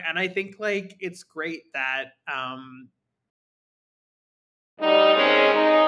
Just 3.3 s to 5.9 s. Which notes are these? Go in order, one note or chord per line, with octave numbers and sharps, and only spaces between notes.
D2 G3 D#4
D#3 G#3 C4 C#4
D#4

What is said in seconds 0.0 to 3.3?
and I think like it's great that um,